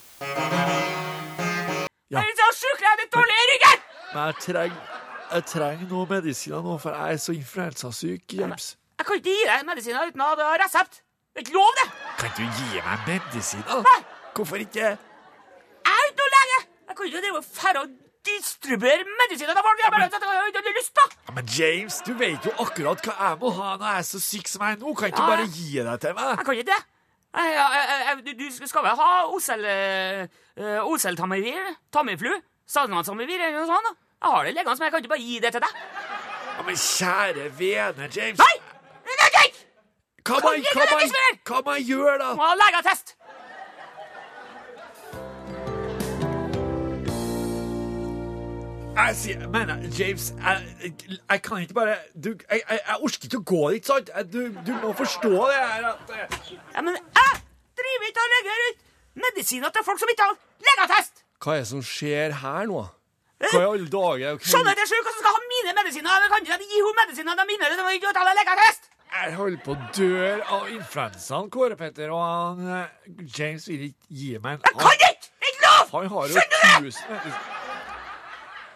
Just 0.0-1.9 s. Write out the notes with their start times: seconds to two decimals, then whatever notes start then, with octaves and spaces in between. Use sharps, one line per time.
0.21 C#3
0.36 C3 D#3
0.51 C#3 F3
0.66 D#3 F#3
1.38 F3 G#3
1.68 D#3 F#3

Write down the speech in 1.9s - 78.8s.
Ja. Jeg er så sjuk, jeg er litt dårlig i ryggen! Men jeg trenger jeg trenger noe medisiner nå, for jeg er så influensasyk, James. Jeg kan ikke gi deg medisiner uten å ha resept. Det er ikke lov, det! Kan du gi meg medisiner? Nei. Hvorfor ikke? Jeg er ikke noe lege! Jeg kan ikke drive og fære og distribuere medisiner til folk. Jeg bare jeg har lyst på. Ja, men James, du vet jo akkurat hva jeg må ha når jeg er så syk som jeg er nå. Kan ikke du bare gi deg til meg? Jeg kan ikke det. Du, du skal vel ha osel... Uh, Oseltamivir? Tamiflu? Salmantamivir eller noe sånt? da? Jeg har det liggende, men jeg kan ikke bare gi det til deg. Ja, men kjære vene, James. Nei! Er! Hva Kan hva medisiner! hva må jeg gjøre, da? Må ha legeattest. Jeg sier, men James, jeg, jeg kan ikke bare du, jeg, jeg, jeg orker ikke å gå dit, sant? Du, du må forstå det her at eh, Ja, men jeg driver ikke og legger ut medisiner til folk som ikke har legeattest. Hva er det som skjer her nå? Hva i alle dager? okay. Skjønner er sjuk, så skal ha mine medisiner. Jeg kan ikke gi henne medisiner de mine som ikke har legeattest. Jeg holder på å dø av influensaen, Kåre Petter, og han, eh, James vil ikke gi meg en Jeg kan ikke! Det er ikke lov! Han har jo Skjønner du det?